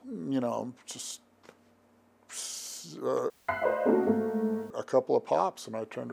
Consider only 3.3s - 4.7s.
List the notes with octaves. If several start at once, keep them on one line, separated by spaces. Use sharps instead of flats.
E5 F5 B5 F#6 C7
B4 C5 D5 D#5 F5
A3 A#3 C#4 D#4 F#4 A4
G#2 A3 A#3